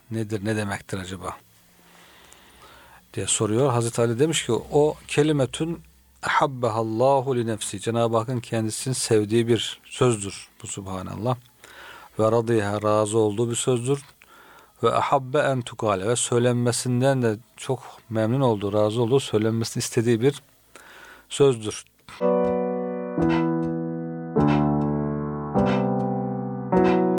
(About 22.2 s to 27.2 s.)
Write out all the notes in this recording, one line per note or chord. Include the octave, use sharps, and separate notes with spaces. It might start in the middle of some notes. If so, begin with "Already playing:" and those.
Already playing: F#3 B3 F#4 B4 D5
E3 B3 E4
D2 D3 A3
C3 G3 B3
F#3 B3 E4